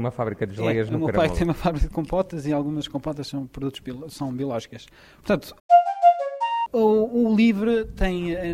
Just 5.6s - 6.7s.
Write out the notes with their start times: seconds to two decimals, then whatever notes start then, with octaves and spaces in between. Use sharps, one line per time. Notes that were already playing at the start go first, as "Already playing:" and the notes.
5.70 F5
5.86 G5
6.02 F5
6.19 C#5
6.41 A#5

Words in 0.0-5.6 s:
uma fábrica de geleias é, no O meu pai tem uma fábrica de compotas e algumas compotas são produtos são biológicas. Portanto,